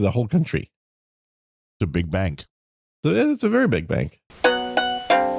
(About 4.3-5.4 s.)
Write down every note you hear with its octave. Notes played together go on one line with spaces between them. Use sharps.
F#3 B3 F#5
F#5
D3 G3 C4 F5